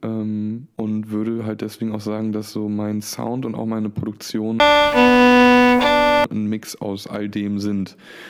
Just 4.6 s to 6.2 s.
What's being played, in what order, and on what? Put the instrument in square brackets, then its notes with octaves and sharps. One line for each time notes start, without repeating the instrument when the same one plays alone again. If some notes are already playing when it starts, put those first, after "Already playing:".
Already playing: [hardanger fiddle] D4
B3
D4